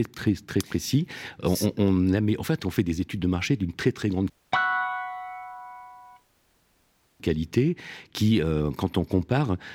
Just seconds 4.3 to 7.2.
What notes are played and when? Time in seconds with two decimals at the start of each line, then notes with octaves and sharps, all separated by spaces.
4.53 F#5 B5 C#6 E6 F#6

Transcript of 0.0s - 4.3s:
très très précis. On, on, on en fait, on fait des études de marché d'une très très grande